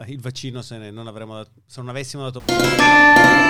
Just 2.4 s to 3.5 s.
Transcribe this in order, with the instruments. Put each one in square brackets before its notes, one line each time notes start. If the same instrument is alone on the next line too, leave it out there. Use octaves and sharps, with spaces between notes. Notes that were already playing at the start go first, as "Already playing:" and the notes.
[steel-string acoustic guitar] F4
F4
E4
[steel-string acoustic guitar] D4 [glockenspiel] A5 D6 A6 D7
[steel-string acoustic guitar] F4
E4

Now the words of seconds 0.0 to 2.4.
il vaccino se non, dato, se non avessimo dato